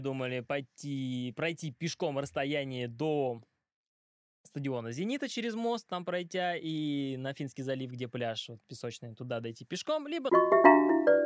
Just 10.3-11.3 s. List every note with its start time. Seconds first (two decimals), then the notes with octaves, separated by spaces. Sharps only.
10.31 F4 F#4 D#5 C#6
10.52 G4 E5
10.64 D4 F#4 E5 F5 A#5 C#6
10.89 E4
11.07 B4 D5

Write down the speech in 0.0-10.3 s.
думали пойти, пройти пешком расстояние до стадиона «Зенита» через мост, там пройти, и на Финский залив, где пляж вот, песочный, туда дойти пешком, либо